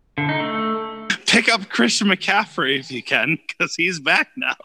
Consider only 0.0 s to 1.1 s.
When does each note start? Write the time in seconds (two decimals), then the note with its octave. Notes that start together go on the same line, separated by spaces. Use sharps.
0.18 D3
0.29 D#4
0.40 A3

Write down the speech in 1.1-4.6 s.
pick up Christian McCaffrey if you can, because he's back now.